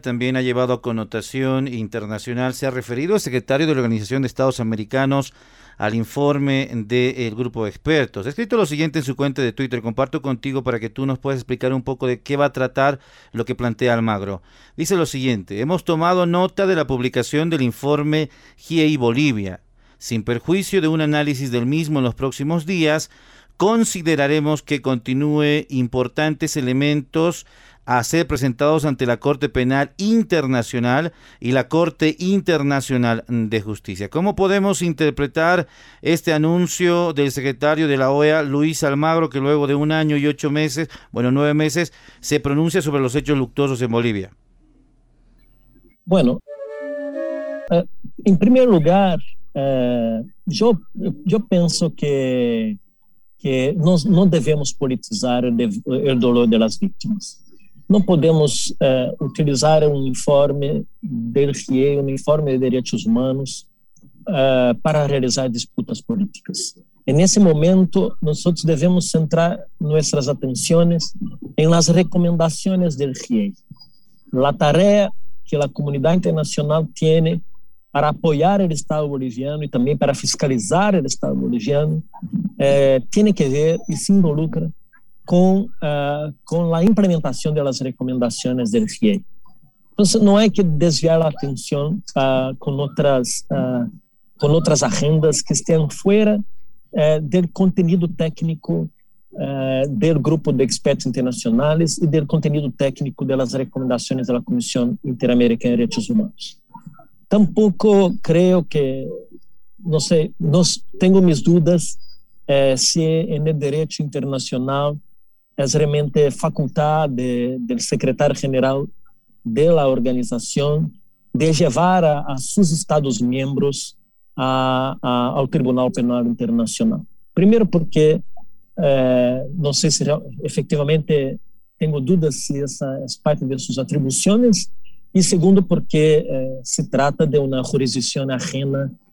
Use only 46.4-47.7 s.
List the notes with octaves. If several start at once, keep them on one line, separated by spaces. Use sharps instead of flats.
A4 D5
C#5
A4 D5
C#4
C#4
E4 C#5 D#5
C#4
C#4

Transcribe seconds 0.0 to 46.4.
también ha llevado a connotación internacional, se ha referido el secretario de la Organización de Estados Americanos al informe del grupo de expertos. Ha escrito lo siguiente en su cuenta de Twitter, comparto contigo para que tú nos puedas explicar un poco de qué va a tratar lo que plantea Almagro. Dice lo siguiente, hemos tomado nota de la publicación del informe GIEI Bolivia, sin perjuicio de un análisis del mismo en los próximos días, consideraremos que continúe importantes elementos a ser presentados ante la Corte Penal Internacional y la Corte Internacional de Justicia. ¿Cómo podemos interpretar este anuncio del secretario de la OEA, Luis Almagro, que luego de un año y ocho meses, bueno, nueve meses, se pronuncia sobre los hechos luctuosos en Bolivia? Bueno,